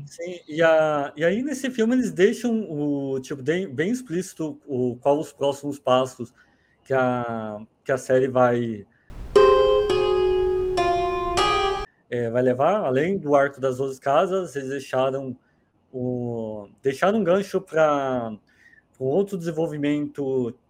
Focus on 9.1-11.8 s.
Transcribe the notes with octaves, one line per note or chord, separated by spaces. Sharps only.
G4 G#4 C5
F#4 G#4
F4
G4 G#4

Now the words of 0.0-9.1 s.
Sim, e, a, e aí nesse filme eles deixam o tipo bem, bem explícito o, qual os próximos passos que a, que a série vai,